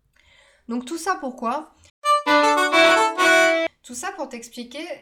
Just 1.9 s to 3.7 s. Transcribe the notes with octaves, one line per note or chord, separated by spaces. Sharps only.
D5
D4 B4
A4
F#4
E4 F#4
F#4
A4
E4 F#4